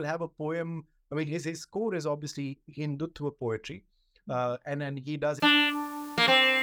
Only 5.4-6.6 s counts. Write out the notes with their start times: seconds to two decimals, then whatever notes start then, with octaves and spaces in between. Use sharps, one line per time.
5.42 D4
6.18 A#3
6.28 C4